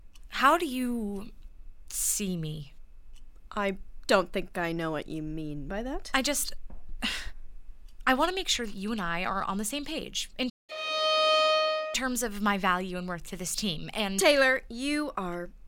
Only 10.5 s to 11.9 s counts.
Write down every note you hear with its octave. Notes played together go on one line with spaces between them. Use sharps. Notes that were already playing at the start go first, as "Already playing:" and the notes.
D#5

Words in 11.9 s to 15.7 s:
terms of my value and worth to this team. And Taylor, you are